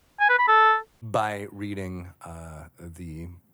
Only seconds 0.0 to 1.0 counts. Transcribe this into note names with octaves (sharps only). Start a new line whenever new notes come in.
G#5
B4
B5
A4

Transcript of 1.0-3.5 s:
by reading uh, the